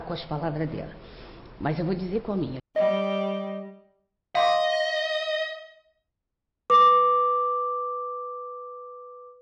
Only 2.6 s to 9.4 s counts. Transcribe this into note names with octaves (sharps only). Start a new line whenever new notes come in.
G3 D#5
D#5 F5 C6 D6
B4 D6